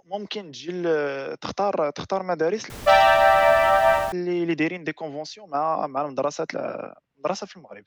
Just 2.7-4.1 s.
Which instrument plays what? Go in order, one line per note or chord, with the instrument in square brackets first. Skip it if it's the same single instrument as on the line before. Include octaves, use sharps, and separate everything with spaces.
[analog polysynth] D5 E5 G5 A#5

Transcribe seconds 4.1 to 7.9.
اللي اللي دايرين des conventions مع مع المدرسات المدرسة في المغرب